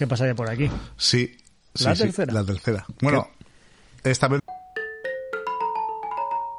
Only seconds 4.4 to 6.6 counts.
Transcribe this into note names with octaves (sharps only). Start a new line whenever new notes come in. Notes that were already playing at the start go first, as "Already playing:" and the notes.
F#5
A4 A6
C5 A#6
A4 F6
B5
A4 A#5
A5
A4
G#5
B5
C#5 A#5
A#5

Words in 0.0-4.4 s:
que pasa ya por aquí. Sí. sí, ¿La sí, tercera? la tercera. Bueno, esta vez